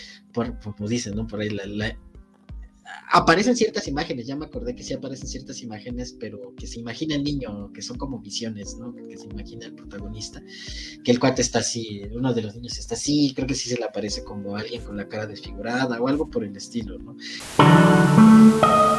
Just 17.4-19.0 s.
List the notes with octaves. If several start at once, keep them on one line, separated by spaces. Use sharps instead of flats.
D3 E3 F#3 D4 D#4 A4
A3
D#5